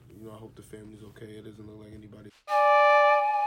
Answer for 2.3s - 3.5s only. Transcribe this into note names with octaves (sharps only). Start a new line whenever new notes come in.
D5 G#5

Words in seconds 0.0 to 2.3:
you know, I hope the family's okay. It doesn't look like anybody